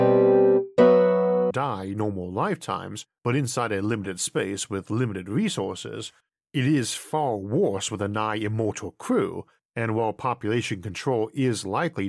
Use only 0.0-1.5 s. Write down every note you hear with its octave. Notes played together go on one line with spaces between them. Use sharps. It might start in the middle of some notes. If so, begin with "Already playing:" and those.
Already playing: B2 G3 C4 G4 B4
F#3 B3 F#4 B4 E5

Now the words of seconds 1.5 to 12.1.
die normal lifetimes, but inside a limited space with limited resources. It is far worse with a nigh immortal crew, and while population control is likely